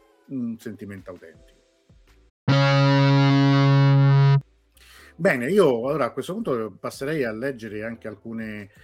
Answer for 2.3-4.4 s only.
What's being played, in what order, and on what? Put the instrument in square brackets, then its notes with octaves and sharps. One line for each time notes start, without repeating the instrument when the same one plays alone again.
[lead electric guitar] C#3 C#4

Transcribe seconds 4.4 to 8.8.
Bene, io allora a questo punto passerei a leggere anche alcune,